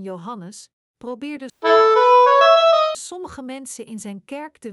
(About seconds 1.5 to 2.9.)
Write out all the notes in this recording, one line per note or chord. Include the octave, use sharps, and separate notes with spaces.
E4 A4
B4
C#5
E5
E5
D#5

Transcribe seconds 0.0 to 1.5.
Johannes probeerden